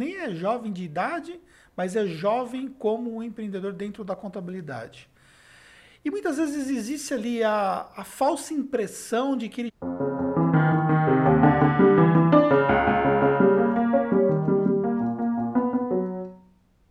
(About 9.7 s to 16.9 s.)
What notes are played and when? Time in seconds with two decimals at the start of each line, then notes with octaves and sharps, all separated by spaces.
9.82 F2
10.00 C#3
10.19 F2
10.36 E3
10.53 D#3
10.72 D#3
10.89 D#3
11.07 C3
11.26 D#2
11.43 D3
11.61 D3
11.79 G3
11.98 E3
12.15 E3
12.32 D4
12.51 C#3
12.69 C#2
12.87 C#2
13.04 C#3
13.22 C#3
13.40 G3
13.57 A#3
13.76 A#3
13.93 C#4
14.12 G3
14.29 D#3
14.48 G3
14.66 G3
14.84 A#3
15.00 A#2
15.18 A#3
15.37 A#2
15.55 B3
15.73 B3
15.91 F#3